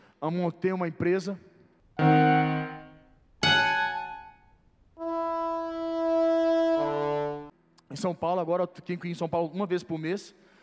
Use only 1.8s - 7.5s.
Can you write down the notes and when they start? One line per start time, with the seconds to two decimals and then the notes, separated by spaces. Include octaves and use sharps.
1.99 D#3 C4 F#5
3.43 F#5 G#5 A5
4.99 E4
6.77 D3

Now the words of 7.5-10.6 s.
em São Paulo, agora aqui em São Paulo uma vez por mês.